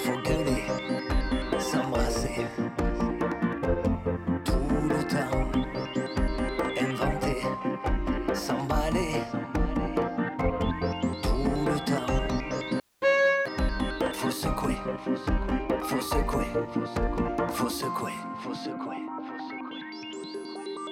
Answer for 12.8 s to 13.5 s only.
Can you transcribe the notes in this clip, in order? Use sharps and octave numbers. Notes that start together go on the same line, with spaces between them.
C#5